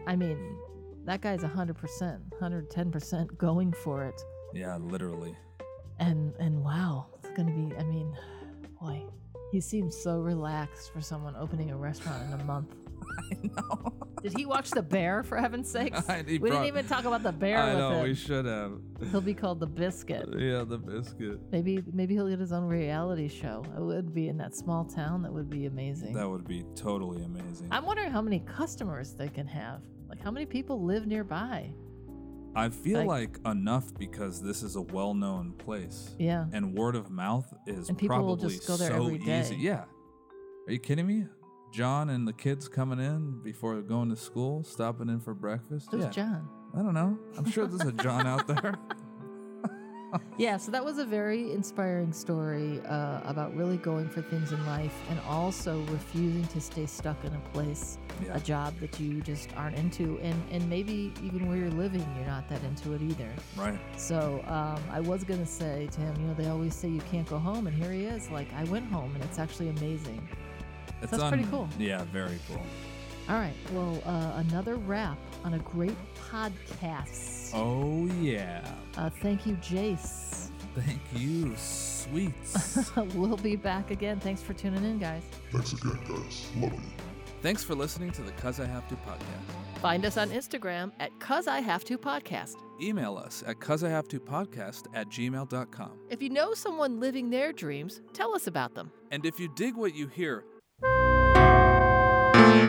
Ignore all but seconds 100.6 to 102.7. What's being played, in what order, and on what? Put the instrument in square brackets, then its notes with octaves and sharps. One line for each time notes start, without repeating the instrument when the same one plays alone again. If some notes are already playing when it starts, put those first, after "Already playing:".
[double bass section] B1 F#2 [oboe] C5
[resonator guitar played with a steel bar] A2 C3 F#4
[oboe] C5
[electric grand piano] A#2 A3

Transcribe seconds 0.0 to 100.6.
I mean, that guy's 100%, 110% going for it. Yeah, literally. And and wow, it's to be I mean, boy, he seems so relaxed for someone opening a restaurant in a month. I know. Did he watch The Bear for heaven's sakes? I- he we prob- didn't even talk about The Bear I with know. him. We should have. He'll be called The Biscuit. Yeah, the biscuit. Maybe maybe he'll get his own reality show. It would be in that small town. That would be amazing. That would be totally amazing. I'm wondering how many customers they can have. Like how many people live nearby? I feel like- like, enough because this is a well-known place, Yeah. and word of mouth is And people will probably just go there so every day. easy. Yeah. Are you kidding me? John and the kids coming in before going to school, stopping in for breakfast. Who's yeah. John? I don't know. I'm sure there's a John out there. yeah, so that was a very inspiring story uh, about really going for things in life and also refusing to stay stuck in a place, Yeah. a job that you just aren't into, and, and maybe even where you're living, you're not that into it either. Right. So um, I was going to say to him, you know, they always say you can't go home, and here he is. Like, I went home, and it's actually amazing. It's That's pretty cool. Yeah, very cool. All right, well, uh, another wrap on a great podcast. Oh yeah. Uh, thank you, Jace. Thank you, sweets. we'll be back again. Thanks for tuning in, guys. Thanks again, guys. Love you. Thanks for listening to the Cuz I Have to podcast. Find us on Instagram at Cuz I Have to Podcast. Email us at cuz I have to podcast at gmail.com. If you know someone living their dreams, tell us about them. And if you dig what you hear,